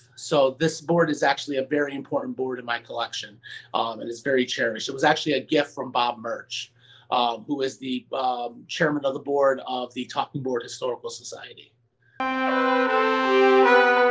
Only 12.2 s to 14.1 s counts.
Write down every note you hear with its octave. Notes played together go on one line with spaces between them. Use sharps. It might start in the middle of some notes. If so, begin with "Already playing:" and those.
Already playing: C4 G5
B4
C4 A4
G4
B3 B4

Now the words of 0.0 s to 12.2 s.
So this board is actually a very important board in my collection, um, and it's very cherished. It was actually a gift from Bob Murch, um, who is the um, chairman of the board of the Talking Board Historical Society.